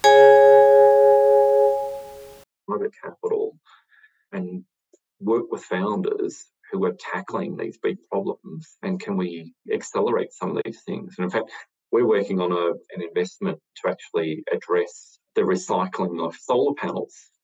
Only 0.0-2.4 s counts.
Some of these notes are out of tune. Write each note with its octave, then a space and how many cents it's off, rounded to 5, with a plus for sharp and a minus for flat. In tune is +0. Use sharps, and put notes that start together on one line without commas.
G#4 +0 C#5 -10 G#5 +0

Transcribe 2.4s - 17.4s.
private capital, and work with founders who are tackling these big problems? And can we accelerate some of these things? And in fact, we're working on a, an investment to actually address the recycling of solar panels